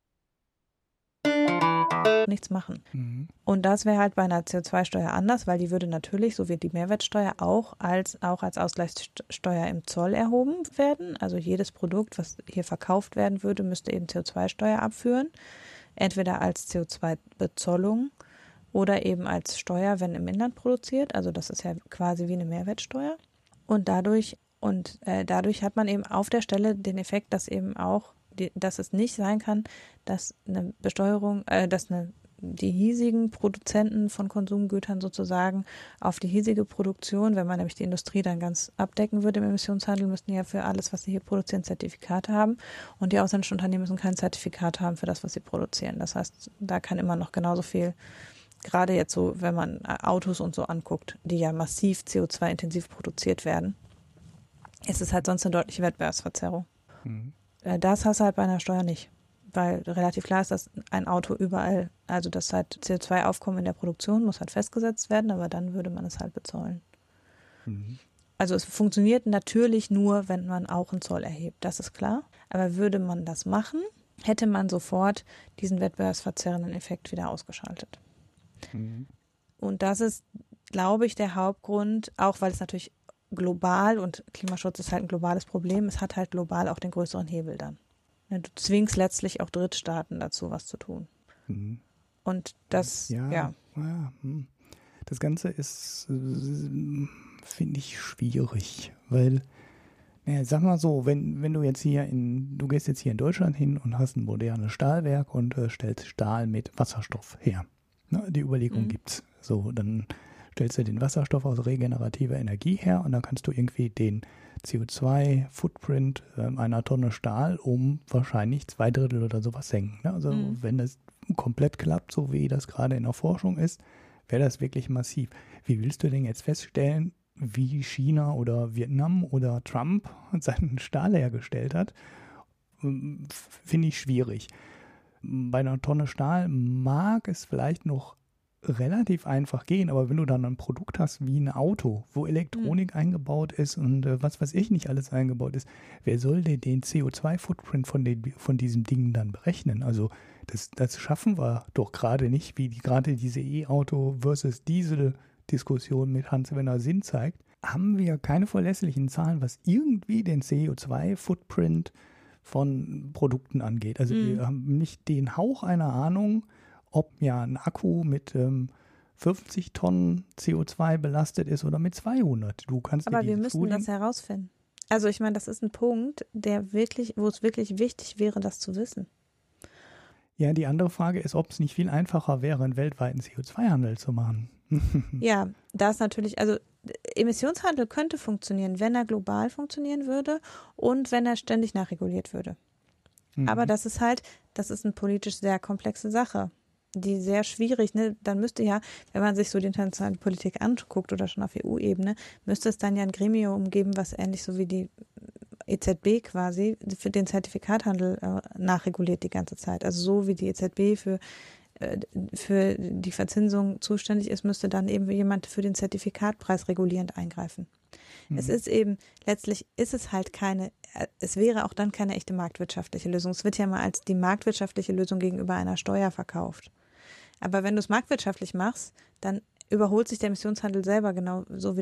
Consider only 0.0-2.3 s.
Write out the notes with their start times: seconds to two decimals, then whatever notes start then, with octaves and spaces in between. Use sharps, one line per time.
1.25 D4
1.48 F3
1.61 E3
1.91 E2
2.05 A3